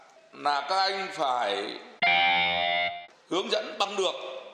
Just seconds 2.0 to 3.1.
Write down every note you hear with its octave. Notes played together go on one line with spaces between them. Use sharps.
F5 G5